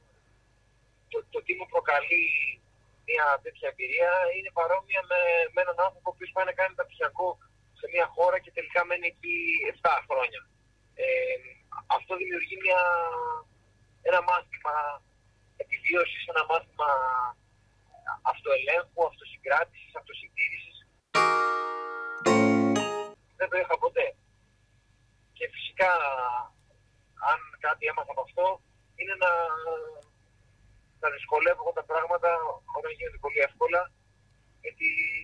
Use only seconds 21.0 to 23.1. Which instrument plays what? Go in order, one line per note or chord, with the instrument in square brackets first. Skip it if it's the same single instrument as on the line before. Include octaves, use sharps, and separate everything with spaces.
[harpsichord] D#4 F#4 G#4 [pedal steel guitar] A#4 D6
[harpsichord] A2 C5 A#5 [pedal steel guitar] C#4 F4
[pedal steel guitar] G#4 A#5 [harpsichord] D#5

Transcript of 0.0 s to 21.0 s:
το, το τι μου προκαλεί μια τέτοια εμπειρία είναι παρόμοια με, με έναν άνθρωπο που πάει να κάνει μεταπτυχιακό σε μια χώρα και τελικά μένει εκεί 7 χρόνια. Ε, αυτό δημιουργεί μια, ένα μάθημα επιβίωσης, ένα μάθημα αυτοελέγχου, αυτοσυγκράτησης, αυτοσυντήρησης.